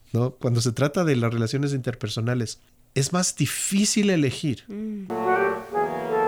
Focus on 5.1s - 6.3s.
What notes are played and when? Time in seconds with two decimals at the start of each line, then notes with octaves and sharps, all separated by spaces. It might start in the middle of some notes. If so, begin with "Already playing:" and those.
Already playing: A#2 F#3 A3
5.24 F#4
5.36 G4
5.72 E2 C#3 F#3 A#3 G#4
6.09 A4